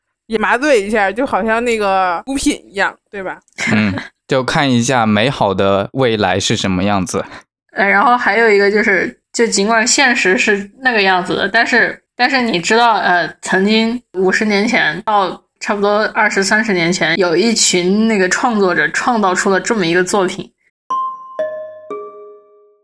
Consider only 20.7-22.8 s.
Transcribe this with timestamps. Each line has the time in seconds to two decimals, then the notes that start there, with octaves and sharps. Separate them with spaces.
20.90 C6
21.39 D#5
21.90 G#4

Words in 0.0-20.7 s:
也麻醉一下，就好像那个毒品一样，对吧？嗯，就看一下美好的未来是什么样子。呃，然后还有一个就是。就尽管现实是那个样子的，但是但是你知道，呃，曾经五十年前到差不多二十三十年前，有一群那个创作者创造出了这么一个作品，